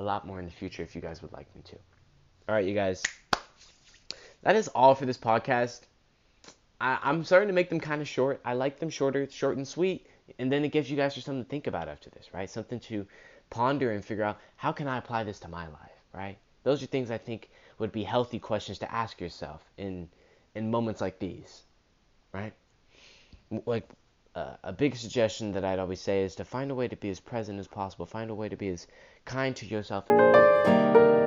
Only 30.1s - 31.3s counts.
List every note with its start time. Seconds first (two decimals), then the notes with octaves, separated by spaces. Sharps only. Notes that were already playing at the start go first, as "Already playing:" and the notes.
Already playing: A#2 F3 A#3 D4 G#4
30.19 C5
30.34 D5
30.65 C3 D#3 G3 A#3 D#4
30.95 A#4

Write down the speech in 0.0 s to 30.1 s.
lot more in the future if you guys would like me to. All right, you guys that is all for this podcast. I, am starting to make them kind of short. I like them shorter, short and sweet, and then it gives you guys just something to think about after this, right? Something to ponder and figure out how can I apply this to my life, right? Those are things I think would be healthy questions to ask yourself in in moments like these, right? Like uh, a big suggestion that I'd always say is to find a way to be as present as possible. Find a way to be as kind to yourself